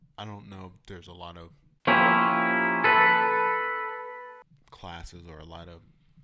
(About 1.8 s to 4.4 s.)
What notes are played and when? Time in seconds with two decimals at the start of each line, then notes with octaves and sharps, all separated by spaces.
1.87 F3 A#3 C#4 E4 G4
2.84 A4 B4